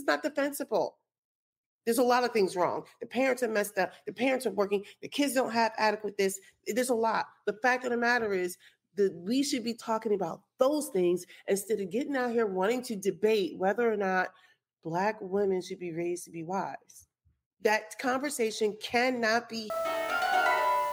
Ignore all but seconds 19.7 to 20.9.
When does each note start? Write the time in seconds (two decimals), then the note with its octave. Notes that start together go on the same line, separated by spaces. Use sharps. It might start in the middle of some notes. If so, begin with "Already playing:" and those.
Already playing: E5
19.85 D#4 F#4 A4
20.09 C4 F5
20.22 F#5
20.33 D#4 F#4 A4 F5
20.46 B5
20.57 D4